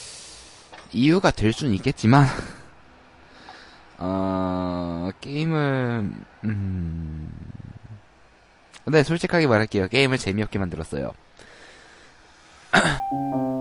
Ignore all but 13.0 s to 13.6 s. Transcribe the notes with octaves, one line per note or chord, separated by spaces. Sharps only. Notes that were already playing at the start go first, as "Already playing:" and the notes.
Already playing: G5
C#3
C3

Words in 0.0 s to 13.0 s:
이유가 될 수는 있겠지만, 어, 게임을, 음, 근데 솔직하게 말할게요. 게임을 재미없게 만들었어요.